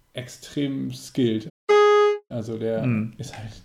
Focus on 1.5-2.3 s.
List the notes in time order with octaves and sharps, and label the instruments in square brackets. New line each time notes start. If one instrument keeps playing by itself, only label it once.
[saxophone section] G#4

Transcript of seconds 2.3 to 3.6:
Also der Mhm. ist halt